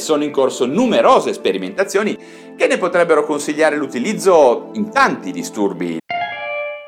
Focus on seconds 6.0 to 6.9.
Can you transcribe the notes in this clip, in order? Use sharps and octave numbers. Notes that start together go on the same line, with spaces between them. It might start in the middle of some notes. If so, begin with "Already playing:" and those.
F5
G#5
D5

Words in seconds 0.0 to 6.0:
sono in corso numerose sperimentazioni che ne potrebbero consigliare l'utilizzo in tanti disturbi